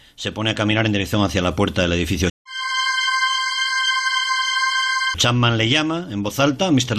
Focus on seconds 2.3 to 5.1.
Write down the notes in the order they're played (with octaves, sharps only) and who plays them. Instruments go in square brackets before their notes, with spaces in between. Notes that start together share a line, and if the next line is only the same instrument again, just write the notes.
[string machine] C6 G6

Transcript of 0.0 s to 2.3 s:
Se pone a caminar en dirección hacia la puerta del edificio.